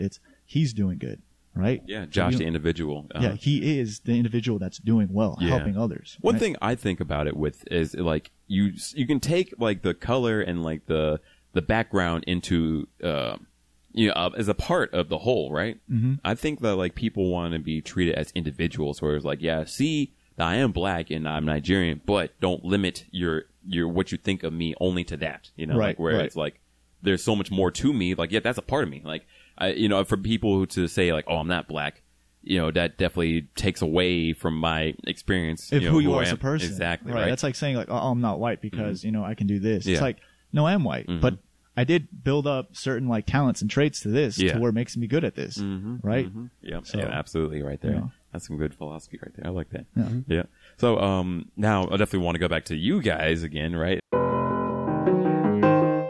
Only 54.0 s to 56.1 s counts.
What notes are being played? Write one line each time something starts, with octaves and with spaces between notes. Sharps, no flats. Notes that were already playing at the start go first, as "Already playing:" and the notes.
F1 B4
F1
F1
F1
D#3
F#3
D#3
G#2
D#3 C5
D#3